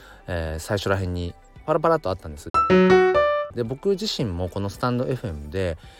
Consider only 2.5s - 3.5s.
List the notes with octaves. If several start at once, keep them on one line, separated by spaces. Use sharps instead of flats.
E6
F#3
F#4
D5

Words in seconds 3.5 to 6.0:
で僕自身もこのスタンド FM で、